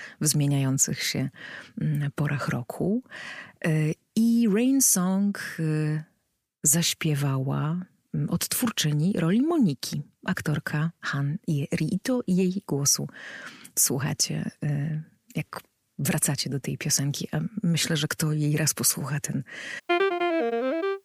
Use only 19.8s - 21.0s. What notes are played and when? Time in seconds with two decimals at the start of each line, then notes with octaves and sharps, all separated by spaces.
19.90 F4
20.00 G4
20.10 F4
20.20 F4
20.31 E4
20.41 A#3
20.52 A#3
20.61 C4
20.72 E4
20.82 G4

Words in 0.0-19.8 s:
w zmieniających się mm, porach roku. E, I Rain Song zaśpiewała odtwórczyni roli Moniki aktorka Han Rito i jej głosu słuchacie, y, jak wracacie do tej piosenki. A myślę, że kto jej raz posłucha, ten,